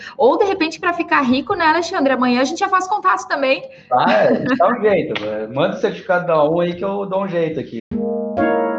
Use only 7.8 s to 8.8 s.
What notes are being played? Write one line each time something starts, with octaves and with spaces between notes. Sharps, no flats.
G#3 A#3
A#3 D#4 E4 C#5 F5